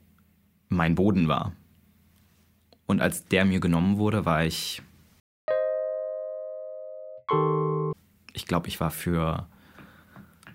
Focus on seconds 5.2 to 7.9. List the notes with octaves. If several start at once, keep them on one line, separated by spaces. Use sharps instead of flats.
C5 D#5
D#3 G4 A4 C6 C#6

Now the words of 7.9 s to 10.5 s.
ich glaube, ich war für